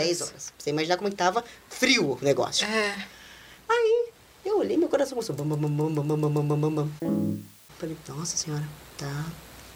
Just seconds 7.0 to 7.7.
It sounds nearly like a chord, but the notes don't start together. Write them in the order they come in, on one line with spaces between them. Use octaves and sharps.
E3 C#4 G#2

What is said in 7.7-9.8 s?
Falei, nossa senhora, tá.